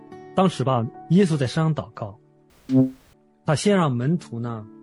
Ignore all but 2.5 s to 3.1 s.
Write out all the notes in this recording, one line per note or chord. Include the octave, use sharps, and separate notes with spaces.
C3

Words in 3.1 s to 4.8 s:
他先让门徒呢